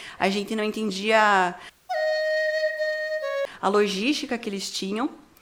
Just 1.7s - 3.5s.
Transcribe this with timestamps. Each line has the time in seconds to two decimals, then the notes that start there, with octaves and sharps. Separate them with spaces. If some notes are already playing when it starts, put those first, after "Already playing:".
1.89 F#5
1.94 D#5
2.78 D#5
3.22 C#5